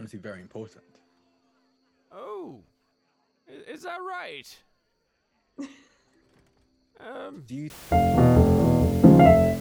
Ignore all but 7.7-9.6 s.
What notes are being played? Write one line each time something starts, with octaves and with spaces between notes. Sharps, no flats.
F1 F5
E2 B2
F1
E2 B2
F1
D#2 C#3 F3 G#3
F5
F1 E5